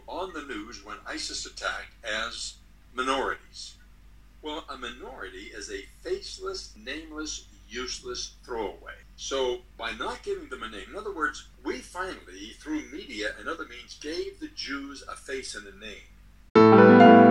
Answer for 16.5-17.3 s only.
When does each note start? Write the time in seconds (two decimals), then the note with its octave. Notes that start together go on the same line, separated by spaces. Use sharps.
16.55 A2 A4
16.72 G3
16.78 B4
16.89 B3
17.00 F5
17.06 A2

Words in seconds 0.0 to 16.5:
on the news when ISIS attacked as minorities. Well, a minority is a faceless, nameless, useless throwaway. So, by not giving them a name, in other words, we finally, through media and other means, gave the Jews a face and a name.